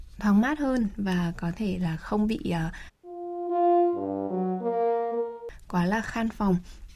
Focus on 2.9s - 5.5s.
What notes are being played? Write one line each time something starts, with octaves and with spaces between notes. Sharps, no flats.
F4
F4
G2
F#3
A#3
A#4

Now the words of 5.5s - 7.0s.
quá là khan phòng.